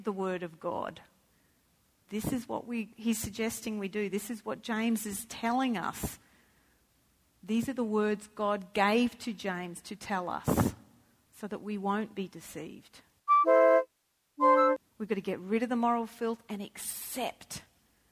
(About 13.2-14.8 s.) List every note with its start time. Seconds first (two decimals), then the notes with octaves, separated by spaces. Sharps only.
13.28 D6
13.43 E4 A4 C5
14.38 D4 C5 C6
14.55 E6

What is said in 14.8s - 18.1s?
We've got to get rid of the moral filth and accept